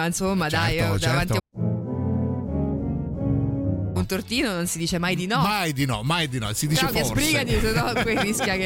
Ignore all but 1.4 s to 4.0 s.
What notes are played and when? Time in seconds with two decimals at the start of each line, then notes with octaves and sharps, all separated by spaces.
1.54 G2 A#2 E3 F3 G#3 A3
1.83 F#2 C3 G3 A3 B3
2.46 D#2 D3 D#3 F#3 G#3 C#4
2.77 F1 C#2 D3 A#3
3.15 C#2 G2 A#2 D#3 G#3 C#4
3.60 G1 D#2 G#2 D#3 F#3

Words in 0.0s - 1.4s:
Insomma, dai, Certo, eh, davanti certo.